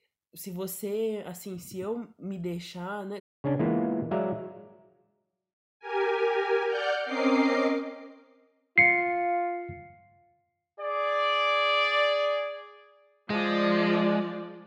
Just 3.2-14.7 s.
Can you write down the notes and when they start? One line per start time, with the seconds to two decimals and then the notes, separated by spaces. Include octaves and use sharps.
3.44 C#3 C#4 D4
3.59 E3 G#3 A#3 B3 E4 F4
4.11 F#3 G#3 D5 E5 F5 A#5
5.80 G4 A#4 G#5
6.65 D5 F#5 F6 G6
7.03 C4 C#4 A#4 D#5 D6 C7
8.78 F4 C7 C#7
10.79 G#4 D5
13.30 F3 G#3 D5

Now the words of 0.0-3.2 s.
se você, assim, se eu me deixar, né?